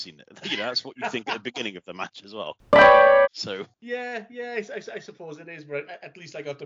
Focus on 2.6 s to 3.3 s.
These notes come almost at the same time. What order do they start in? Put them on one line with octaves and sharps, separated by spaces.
D5 B5 G5 C#5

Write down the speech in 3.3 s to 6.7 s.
So Yeah, yeah, I, I- I suppose it is, but at least I got to